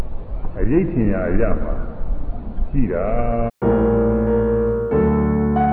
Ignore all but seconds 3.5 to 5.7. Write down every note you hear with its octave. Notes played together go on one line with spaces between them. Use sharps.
A#1 A2 G3 A#4
A#4
D2 D3 F#3 A4
F#5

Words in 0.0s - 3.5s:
အရေးချင်ရရမှာရှိတာ